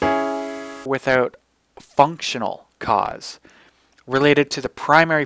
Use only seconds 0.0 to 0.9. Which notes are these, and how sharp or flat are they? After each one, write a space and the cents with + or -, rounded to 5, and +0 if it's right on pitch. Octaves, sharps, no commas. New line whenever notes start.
C#4 +5 E4 +0 G#4 +0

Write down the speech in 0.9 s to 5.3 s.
without functional cause related to the primary